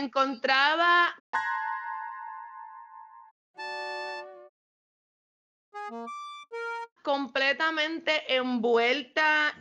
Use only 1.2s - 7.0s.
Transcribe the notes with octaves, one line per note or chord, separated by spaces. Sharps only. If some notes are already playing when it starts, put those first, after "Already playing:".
A5 A#5 C6 F#6 G#6 A#6
F#4 D5 A5
G#4
A#3
D6
A#4